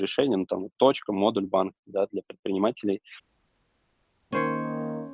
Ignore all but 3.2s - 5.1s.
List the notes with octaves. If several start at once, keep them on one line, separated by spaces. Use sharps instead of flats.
D#3 A#3 C#4 C5 C#5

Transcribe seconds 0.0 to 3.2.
решения, ну, там, точка, модуль банк да, для предпринимателей.